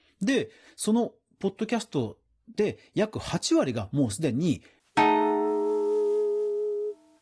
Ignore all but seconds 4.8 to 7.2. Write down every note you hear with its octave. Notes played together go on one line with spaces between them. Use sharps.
A3 D#4 G#4 F#5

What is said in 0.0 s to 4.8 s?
で、そのポッドキャスト で約8割がもうすでに